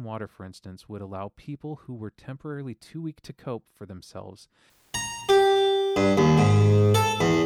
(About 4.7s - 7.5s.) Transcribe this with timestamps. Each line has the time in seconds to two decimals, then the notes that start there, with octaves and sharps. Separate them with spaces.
4.94 A#5
5.29 G4
5.96 G2
6.18 D#2
6.38 G#2
6.94 A4
7.21 E2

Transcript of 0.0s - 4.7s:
water, for instance, would allow people who were temporarily too weak to cope for themselves